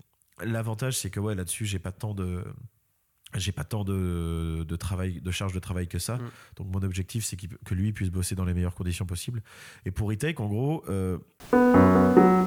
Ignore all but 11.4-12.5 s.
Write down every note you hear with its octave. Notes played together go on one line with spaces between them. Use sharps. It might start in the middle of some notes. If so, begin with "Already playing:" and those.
B3
F#2
B3
F#3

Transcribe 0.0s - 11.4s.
l'avantage, c'est que ouais, là-dessus, j'ai pas tant de. J'ai pas tant de, de travail, de charge de travail que ça. Mm. Donc mon objectif, c'est que lui puisse bosser dans les meilleures conditions possibles. Et pour Retake, en gros, euh,